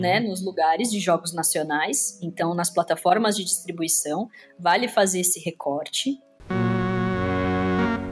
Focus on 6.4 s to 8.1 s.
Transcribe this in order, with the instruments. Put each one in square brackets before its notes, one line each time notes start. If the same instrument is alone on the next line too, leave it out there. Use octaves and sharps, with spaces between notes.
[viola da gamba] A#2 [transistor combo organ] F#3
[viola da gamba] F#2
[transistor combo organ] A#3